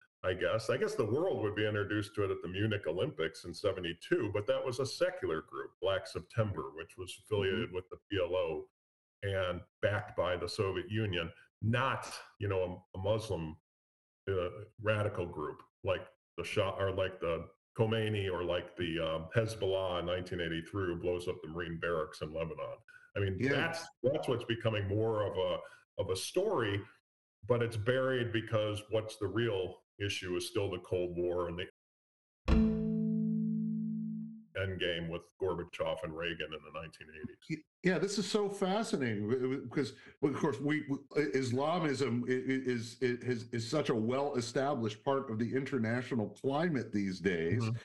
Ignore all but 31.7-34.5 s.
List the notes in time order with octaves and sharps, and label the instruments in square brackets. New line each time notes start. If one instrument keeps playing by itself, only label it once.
[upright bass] E3 A3